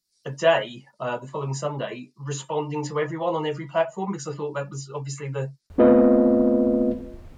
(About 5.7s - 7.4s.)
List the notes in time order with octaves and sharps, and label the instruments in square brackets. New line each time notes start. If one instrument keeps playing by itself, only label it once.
[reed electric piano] A3 B3 C4 F4 B4 D#5